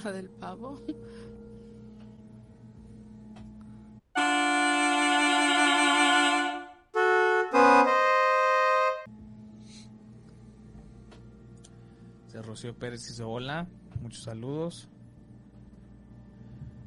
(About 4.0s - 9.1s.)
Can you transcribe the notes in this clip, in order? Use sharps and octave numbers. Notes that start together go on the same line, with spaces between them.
D4 F4 F#5
F#4 A4
B3 C#4 B4 C5 D#6
C5 D#5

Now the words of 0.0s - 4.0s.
La del pavo.